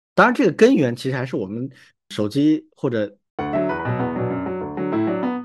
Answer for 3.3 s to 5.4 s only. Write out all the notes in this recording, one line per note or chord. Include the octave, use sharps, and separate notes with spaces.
D2 F#5
D3 F#3 E5
E2 B4
B4
B2 F#3
E2 B3
B2 F#3 D4
F#2
F#3
D2
D3 F#3
A2 E4
F#3 D4
B3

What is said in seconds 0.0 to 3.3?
当然，这个根源其实还是我们手机或者。